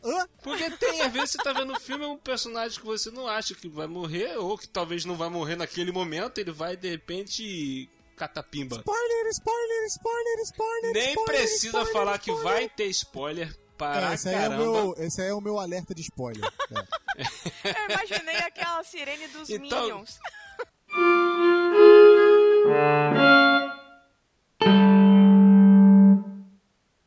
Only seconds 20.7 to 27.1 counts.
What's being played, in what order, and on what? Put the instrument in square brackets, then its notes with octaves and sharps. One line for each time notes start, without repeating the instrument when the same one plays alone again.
[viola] F4 D6
F4
F4 G#4
G#4
D3
C#4 F5
[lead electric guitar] G3 A4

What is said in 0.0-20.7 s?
Hã? Porque tem, às vezes você tá vendo um filme, é um personagem que você não acha que vai morrer, ou que talvez não vai morrer naquele momento, ele vai de repente catapimba. Spoiler, spoiler, spoiler, spoiler, Nem spoiler, precisa spoiler, falar que spoiler. vai ter spoiler para É, esse, aí é o caramba. meu, esse aí é o meu alerta de spoiler. Eu imaginei aquela sirene dos Então- Minions.